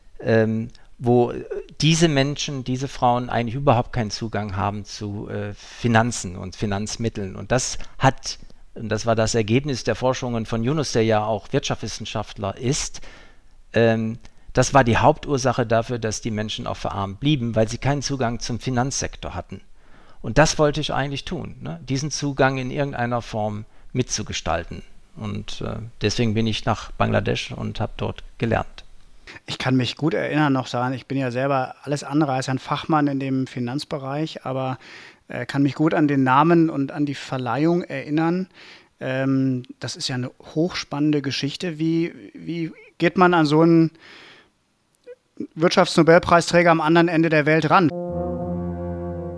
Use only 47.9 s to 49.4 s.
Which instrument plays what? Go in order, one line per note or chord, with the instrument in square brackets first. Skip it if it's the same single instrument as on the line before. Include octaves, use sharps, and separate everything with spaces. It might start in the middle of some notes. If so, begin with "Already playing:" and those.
Already playing: [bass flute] F3
[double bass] E2
F2
[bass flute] E3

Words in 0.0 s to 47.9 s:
ähm, wo diese Menschen, diese Frauen eigentlich überhaupt keinen Zugang haben zu äh, Finanzen und Finanzmitteln. Und das hat, und das war das Ergebnis der Forschungen von Yunus, der ja auch Wirtschaftswissenschaftler ist, ähm, das war die Hauptursache dafür, dass die Menschen auch verarmt blieben, weil sie keinen Zugang zum Finanzsektor hatten. Und das wollte ich eigentlich tun, ne? diesen Zugang in irgendeiner Form mitzugestalten. Und äh, deswegen bin ich nach Bangladesch und habe dort gelernt. Ich kann mich gut erinnern noch daran, ich bin ja selber alles andere als ein Fachmann in dem Finanzbereich, aber äh, kann mich gut an den Namen und an die Verleihung erinnern. Ähm, das ist ja eine hochspannende Geschichte. Wie, wie geht man an so einen Wirtschaftsnobelpreisträger am anderen Ende der Welt ran?